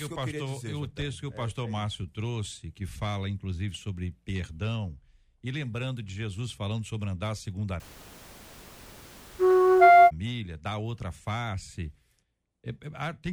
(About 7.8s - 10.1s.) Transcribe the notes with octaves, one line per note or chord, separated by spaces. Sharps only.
F#4
F5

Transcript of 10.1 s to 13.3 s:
milha, dar outra face, é, é, tem